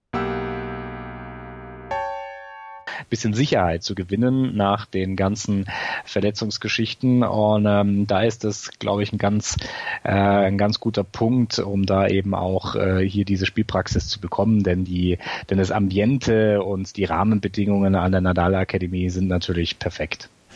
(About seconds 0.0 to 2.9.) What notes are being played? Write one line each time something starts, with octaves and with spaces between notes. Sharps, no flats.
B1 A#3 G4 F#5 E6
C#5 G5 A5